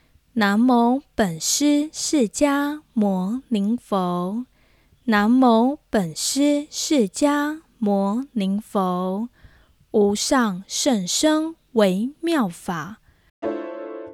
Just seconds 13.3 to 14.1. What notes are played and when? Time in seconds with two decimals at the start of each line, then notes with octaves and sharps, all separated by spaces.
13.42 D4 E4 F4 A4 C5 C#5